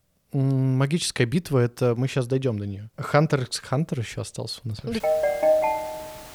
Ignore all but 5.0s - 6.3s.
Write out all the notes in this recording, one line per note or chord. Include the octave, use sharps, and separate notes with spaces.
A#4 D#5 G5
D5 F#5
D#4 D#5 G5
F#5 A5